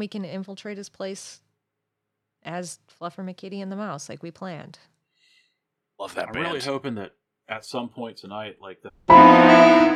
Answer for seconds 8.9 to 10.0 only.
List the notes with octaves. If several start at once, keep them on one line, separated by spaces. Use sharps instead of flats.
F3 B3 C4 D#4 E4 B5
E4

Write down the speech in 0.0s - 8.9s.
we can infiltrate his place as Fluffer McKitty and the Mouse like we planned. Love that I'm band. really hoping that at some point tonight, like the